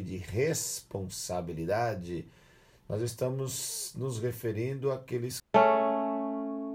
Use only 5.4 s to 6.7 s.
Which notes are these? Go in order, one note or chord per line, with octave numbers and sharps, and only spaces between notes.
A3 C#4